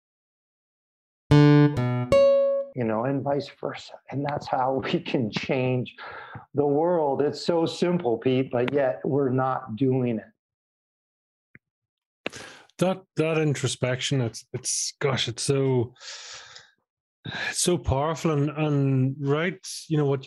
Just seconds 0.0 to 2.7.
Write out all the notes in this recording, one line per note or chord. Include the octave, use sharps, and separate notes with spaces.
D3
B2
C#5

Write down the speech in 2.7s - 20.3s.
you know, and vice versa. And that's how we can change the world. It's so simple, Pete, but yet we're not doing it that that introspection it's it's gosh it's so it's so powerful and and right you know what